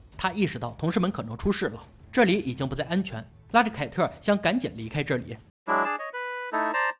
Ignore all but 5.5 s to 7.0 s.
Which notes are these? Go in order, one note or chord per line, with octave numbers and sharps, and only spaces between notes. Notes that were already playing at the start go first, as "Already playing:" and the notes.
F#3 G#3 D4 E4
D4 G#4 A5
C#5 D#5
B4
A3 D#4 E4 A4
C5 D5 A5 A#5